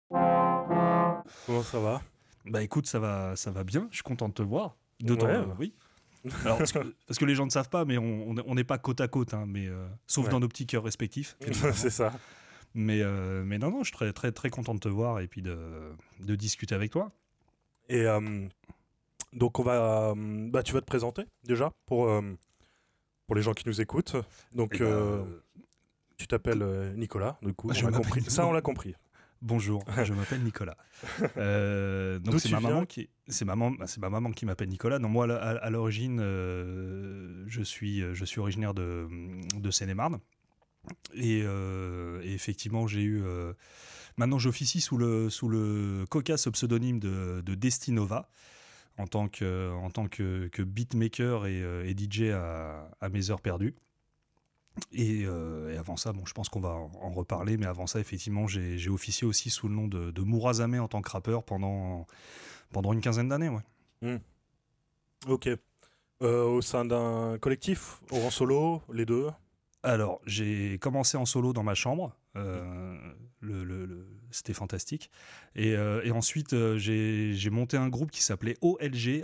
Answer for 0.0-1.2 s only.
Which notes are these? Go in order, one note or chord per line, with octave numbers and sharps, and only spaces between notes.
C#2 F3 C4 F4
C#2 E3 F3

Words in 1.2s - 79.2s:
comment ça va? Bah écoute, ça va, ça va bien, je suis content de te voir. D'autant, Ouais. euh, oui. Alors, parce que, parce que les gens ne savent pas, mais on n'est pas côte à côte, hein, mais, euh, sauf Ouais. dans nos petits cœurs respectifs. C'est ça. mais, mais non, non, je suis très, très, très content de te voir et puis de, de discuter avec toi. Et donc on va, bah tu vas te présenter déjà pour pour les gens qui nous écoutent. Donc Eh ben, tu t'appelles euh, Nicolas, du coup. Je on compris. Ça on l'a compris. Bonjour, je m'appelle Nicolas. Euh, donc c'est ma maman qui, c'est maman, ma maman qui m'appelle Nicolas. Non, moi à, l'origine, euh, je suis, je suis originaire de, de Seine-et-Marne. Et, euh, et effectivement, j'ai eu. euh, maintenant, j'officie sous le, sous le cocasse pseudonyme de, de Destinova en tant que, en tant que, que beatmaker et, euh, et DJ à, à mes heures perdues. Et, euh, et avant ça, bon, je pense qu'on va en, reparler, mais avant ça, effectivement, j'ai officié aussi sous le nom de, Murazame en tant que rappeur pendant, pendant une quinzaine d'années. Ouais. Ok. Euh, au sein d'un collectif ou en solo, les deux? Alors, j'ai commencé en solo dans ma chambre. euh, le, le- le- C'était fantastique. Et, euh, et ensuite, euh, j'ai j'ai monté un groupe qui s'appelait OLG.